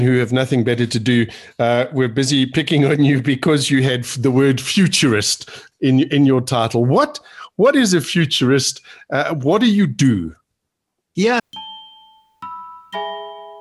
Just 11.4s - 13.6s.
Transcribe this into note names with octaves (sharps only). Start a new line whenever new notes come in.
A5 G7
B5 E6
G#4 E5 G#5 B5 A#6 G7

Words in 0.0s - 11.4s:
who have nothing better to do uh, were busy picking on you because you had the word futurist in in your title. What what is a futurist? Uh, what do you do? Yeah,